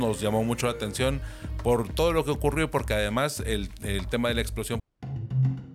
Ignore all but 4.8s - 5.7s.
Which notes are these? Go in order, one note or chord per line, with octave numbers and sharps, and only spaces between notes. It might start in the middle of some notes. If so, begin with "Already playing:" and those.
E1 C#3
A2
C3 D#3
F3 C4
D#3